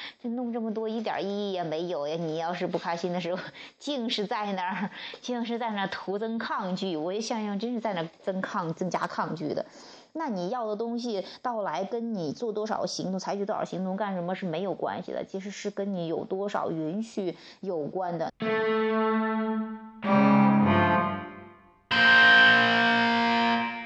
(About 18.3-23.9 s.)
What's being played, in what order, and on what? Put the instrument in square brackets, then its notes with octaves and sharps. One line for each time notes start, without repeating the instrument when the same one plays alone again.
[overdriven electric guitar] A3
[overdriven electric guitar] G#2 [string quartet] C#3 G3
[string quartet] G2 F3 A3
[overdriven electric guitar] A#3 C5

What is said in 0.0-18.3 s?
这弄这么多一点意义也没有呀。你要是不开心的时候，净是在那儿，净是在那儿徒增抗拒。我也想想，真是在那增抗、增加抗拒的。那你要的东西到来，跟你做多少行动、采取多少行动、干什么是没有关系的，其实是跟你有多少允许有关的。